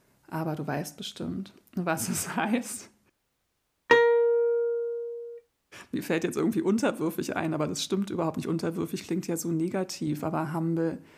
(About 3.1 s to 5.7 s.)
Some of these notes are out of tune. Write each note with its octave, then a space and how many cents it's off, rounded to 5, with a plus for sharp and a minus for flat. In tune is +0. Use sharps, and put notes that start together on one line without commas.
A#4 +15